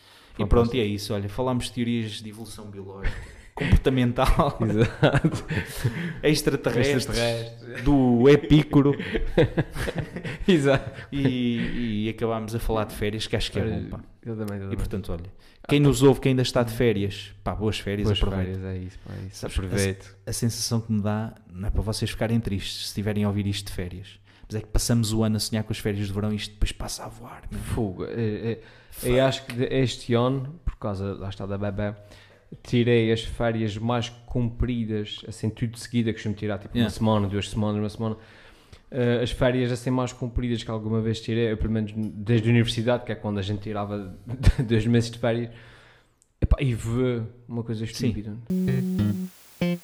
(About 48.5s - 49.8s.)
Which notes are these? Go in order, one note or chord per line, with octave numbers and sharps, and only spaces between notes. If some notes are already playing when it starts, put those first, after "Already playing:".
Already playing: F#3
C3
G#2
F3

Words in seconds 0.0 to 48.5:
E pronto, e é isso, olha, falámos de teorias de evolução biológica, comportamental, Exato. extraterrestre, Extraterrestre. do epícoro Exato. e, e acabámos a falar de férias, que acho que é bom, pá. Exatamente. E portanto, olha, quem nos ouve que ainda está de férias, pá, boas férias, Boas aproveita. férias, é isso, pá, é isso. Sabes, Aproveito. A sensação que me dá não é para vocês ficarem tristes se estiverem a ouvir isto de férias, mas é que passamos o ano a sonhar com as férias de verão e isto depois passa a voar. Fogo. É, é, eu acho que este ano, por causa, lá está, da bebê, tirei as férias mais compridas, assim, tudo de seguida, que costumo tirar tipo Yeah. uma semana, duas semanas, uma semana. Eh, as férias assim mais compridas que alguma vez tirei, eu, pelo menos desde a universidade, que é quando a gente tirava dois meses de férias, Epá, e vê uma coisa estúpida.